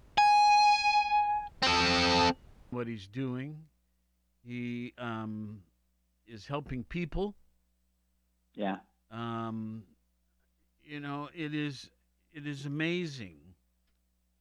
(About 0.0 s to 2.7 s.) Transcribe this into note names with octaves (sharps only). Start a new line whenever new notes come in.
G#5
C4 A4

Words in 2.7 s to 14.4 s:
what he's doing he um is helping people Yeah. um, you know, it is it is amazing